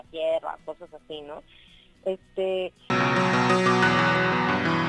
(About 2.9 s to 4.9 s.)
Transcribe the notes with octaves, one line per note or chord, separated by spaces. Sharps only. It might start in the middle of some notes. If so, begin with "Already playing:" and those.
Already playing: C#2 B2 F#3 E6
C#2
F#3
B2
F#3 D#6
B2 D6
E2 F#6
E2
F#3
B2
G2
E3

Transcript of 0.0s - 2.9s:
tierra, cosas así, ¿no? Este,